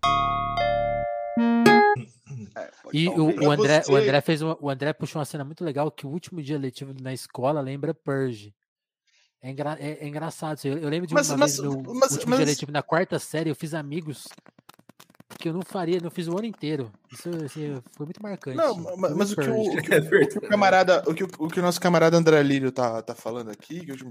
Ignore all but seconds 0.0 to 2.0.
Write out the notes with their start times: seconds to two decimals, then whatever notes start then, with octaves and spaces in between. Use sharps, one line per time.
0.03 D1 F5 C#6 D#6
0.57 D5 F5
1.37 A#3
1.66 G#4